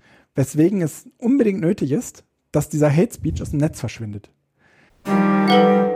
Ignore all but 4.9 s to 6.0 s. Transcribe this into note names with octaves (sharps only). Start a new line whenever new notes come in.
D#3 F3 G3 D4
A4 B4 F#5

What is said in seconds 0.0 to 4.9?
weswegen es unbedingt nötig ist, dass dieser Hate Speech aus dem Netz verschwindet.